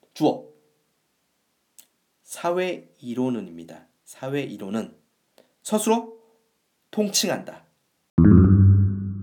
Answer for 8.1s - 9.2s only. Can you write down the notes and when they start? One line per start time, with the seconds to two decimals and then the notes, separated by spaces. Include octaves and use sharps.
8.18 E2
8.25 G#2
8.31 F2
8.38 F#2
8.44 G2